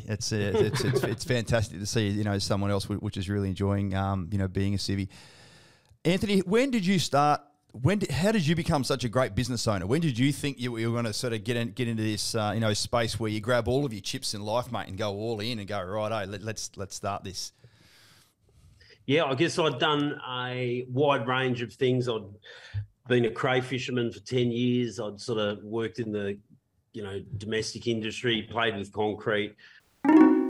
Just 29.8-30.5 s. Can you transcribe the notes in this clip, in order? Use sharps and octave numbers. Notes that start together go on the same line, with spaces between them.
C4 C#4 D#4 E4 F#4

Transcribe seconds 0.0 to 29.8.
It's uh, it's, it's, it's, fantastic to see you know someone else which is really enjoying um, you know being a civvy. Anthony, when did you start when did, how did you become such a great business owner? When did you think you, you were going to sort of get in, get into this uh, you know space where you grab all of your chips in life, mate, and go all in and go right? Oh, let, let's let's start this. Yeah, I guess I'd done a wide range of things. I'd been a cray fisherman for ten years. I'd sort of worked in the you know domestic industry, played with concrete,